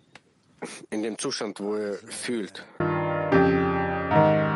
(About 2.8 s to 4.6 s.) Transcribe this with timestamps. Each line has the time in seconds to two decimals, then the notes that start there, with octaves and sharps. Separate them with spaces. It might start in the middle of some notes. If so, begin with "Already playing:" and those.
Already playing: G2 D#3 F4
3.32 F2 C#3 G4
4.11 G#2 D#3